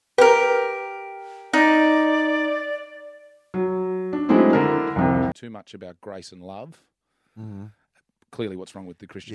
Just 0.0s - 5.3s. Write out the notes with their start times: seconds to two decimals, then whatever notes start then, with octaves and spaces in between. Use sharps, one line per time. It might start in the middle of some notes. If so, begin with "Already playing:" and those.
0.18 G4 A#4 B4
1.53 D#4 D5
3.54 F#3
4.13 D4
4.29 F#3 G#3 A3 C4 D4 E4
4.53 D3 D4 E4 A#4
4.96 C2 F2 C3